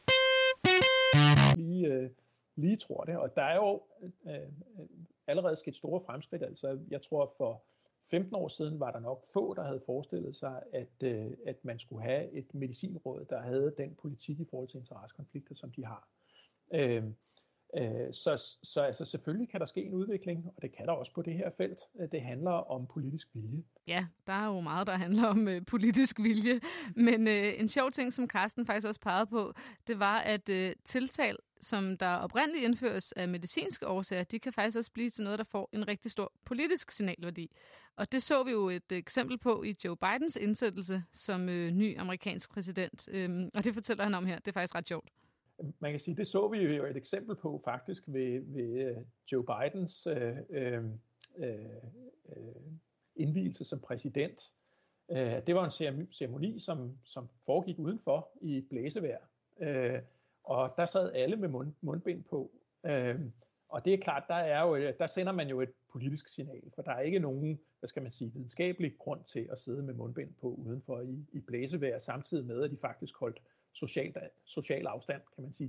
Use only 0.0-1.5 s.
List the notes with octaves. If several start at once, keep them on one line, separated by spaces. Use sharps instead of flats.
C5
F#4
C5
D3
C#2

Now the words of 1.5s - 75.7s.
lige, øh, lige tror det. Og der er jo øh, øh allerede sket store fremskridt. Altså, jeg tror for 15 år siden var der nok få, der havde forestillet sig, at, øh, at man skulle have et medicinråd, der havde den politik i forhold til interessekonflikter, som de har. Øh, Øh, så, så altså, selvfølgelig kan der ske en udvikling, og det kan der også på det her felt. Øh, det handler om politisk vilje. Ja, der er jo meget, der handler om øh, politisk vilje. Men øh, en sjov ting, som Carsten faktisk også pegede på, det var, at øh, tiltal, som der oprindeligt indføres af medicinske årsager, de kan faktisk også blive til noget, der får en rigtig stor politisk signalværdi. Og det så vi jo et eksempel på i Joe Bidens indsættelse som øh, ny amerikansk præsident. Øhm, og det fortæller han om her. Det er faktisk ret sjovt man kan sige, det så vi jo et eksempel på faktisk ved, ved øh, Joe Bidens øh, øh, øh, indvielse som præsident. Øh, det var en ceremoni, som, som foregik udenfor i blæsevejr. Øh, og der sad alle med mund, mundbind på. Øh, og det er klart, der, er jo, øh, der sender man jo et politisk signal, for der er ikke nogen, hvad skal man sige, videnskabelig grund til at sidde med mundbind på udenfor i, i blæsevejr, samtidig med, at de faktisk holdt social, social afstand, kan man sige.